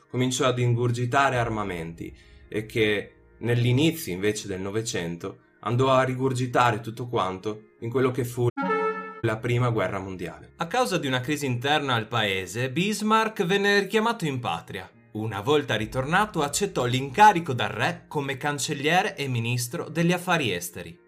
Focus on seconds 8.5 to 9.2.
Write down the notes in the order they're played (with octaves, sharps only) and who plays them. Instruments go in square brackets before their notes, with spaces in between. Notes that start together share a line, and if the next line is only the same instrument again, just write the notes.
[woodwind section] C#4
F#3
A4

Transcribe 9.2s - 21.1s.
la prima guerra mondiale. A causa di una crisi interna al paese, Bismarck venne richiamato in patria. Una volta ritornato accettò l'incarico dal re come cancelliere e ministro degli affari esteri.